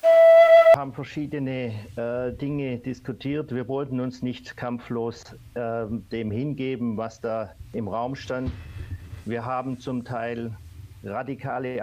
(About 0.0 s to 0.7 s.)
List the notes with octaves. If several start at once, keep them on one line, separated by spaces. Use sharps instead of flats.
E5